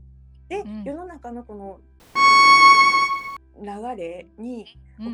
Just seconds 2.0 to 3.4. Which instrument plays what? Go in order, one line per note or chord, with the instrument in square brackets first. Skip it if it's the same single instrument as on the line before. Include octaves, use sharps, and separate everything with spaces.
[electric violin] C#6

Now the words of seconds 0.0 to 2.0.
で、うん。世の中のこの